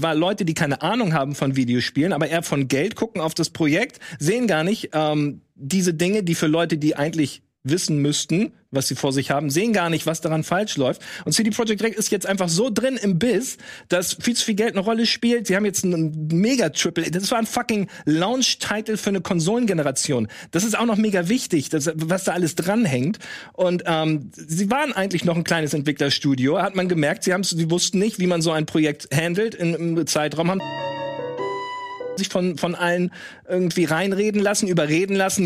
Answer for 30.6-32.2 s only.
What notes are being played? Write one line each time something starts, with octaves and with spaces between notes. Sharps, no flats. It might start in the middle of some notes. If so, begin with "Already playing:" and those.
Already playing: D5 E5 A#5
C#5
C#5
B4
G4 B5
B4